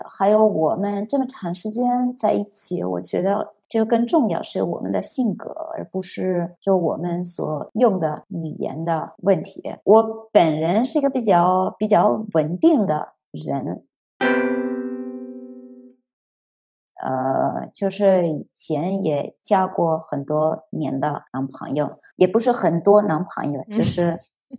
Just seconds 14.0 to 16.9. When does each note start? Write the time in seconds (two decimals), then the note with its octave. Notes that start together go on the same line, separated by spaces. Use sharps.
14.21 B3 C4 G4